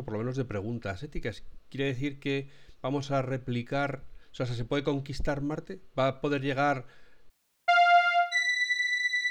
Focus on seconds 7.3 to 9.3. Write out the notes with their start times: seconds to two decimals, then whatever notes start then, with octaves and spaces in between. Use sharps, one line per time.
7.68 F5
8.31 B6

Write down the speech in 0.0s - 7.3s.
o por lo menos de preguntas éticas. ¿Quiere decir que vamos a replicar, o sea, se puede conquistar Marte? ¿Va a poder llegar